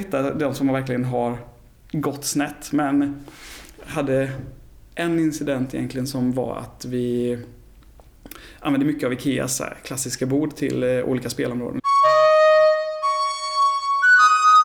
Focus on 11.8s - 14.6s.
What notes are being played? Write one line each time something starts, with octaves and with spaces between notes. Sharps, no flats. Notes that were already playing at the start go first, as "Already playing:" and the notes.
C#6
D#5
C#6
F#6
D#6